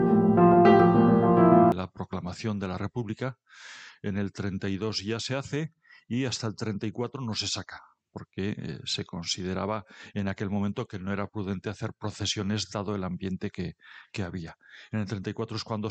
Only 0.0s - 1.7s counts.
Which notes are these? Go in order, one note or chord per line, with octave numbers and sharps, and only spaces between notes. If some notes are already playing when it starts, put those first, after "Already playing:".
Already playing: A#2 F3 G4
A2
A2
F3 F4
F3 F4
A2 G4
F3 G4
A#2
A#2
F3 F4
F3 E4
A#2 F4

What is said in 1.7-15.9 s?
la proclamación de la República. En el 32 ya se hace y hasta el 34 no se saca porque eh, se consideraba en aquel momento que no era prudente hacer procesiones dado el ambiente que, que, había. En el 34 es cuando